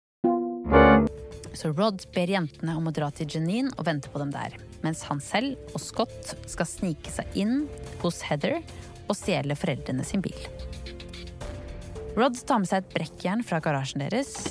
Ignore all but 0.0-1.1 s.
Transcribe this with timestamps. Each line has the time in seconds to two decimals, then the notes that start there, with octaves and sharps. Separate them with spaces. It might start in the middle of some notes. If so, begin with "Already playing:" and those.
0.24 B3 F4
0.72 D2 C#4 F4 G#4 A#4 B4 D5 F#5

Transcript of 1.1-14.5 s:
Så Rod ber jentene om å dra til Janine og vente på dem der, mens han selv og Scott skal snike seg inn hos Heather og stjele foreldrene sin bil. Rod tar med seg et brekkjern fra garasjen deres